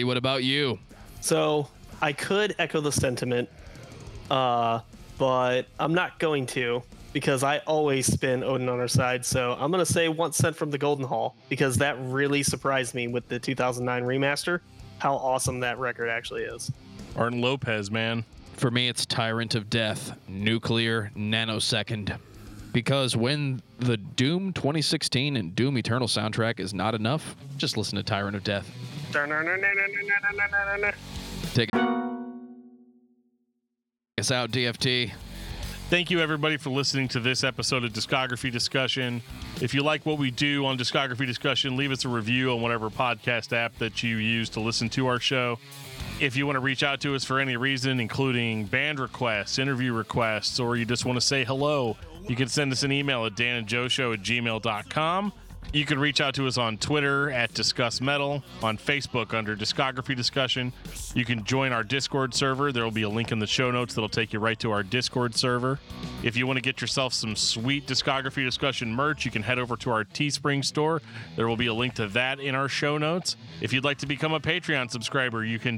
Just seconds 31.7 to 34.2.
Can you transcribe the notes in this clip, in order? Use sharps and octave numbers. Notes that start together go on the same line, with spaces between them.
A#3 B3 F#4 F#5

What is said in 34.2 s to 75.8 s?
us out, DFT. Thank you, everybody, for listening to this episode of Discography Discussion. If you like what we do on Discography Discussion, leave us a review on whatever podcast app that you use to listen to our show. If you want to reach out to us for any reason, including band requests, interview requests, or you just want to say hello, you can send us an email at danandjoeshow at gmail.com. You can reach out to us on Twitter at Discuss Metal, on Facebook under Discography Discussion. You can join our Discord server. There will be a link in the show notes that'll take you right to our Discord server. If you want to get yourself some sweet Discography Discussion merch, you can head over to our Teespring store. There will be a link to that in our show notes. If you'd like to become a Patreon subscriber, you can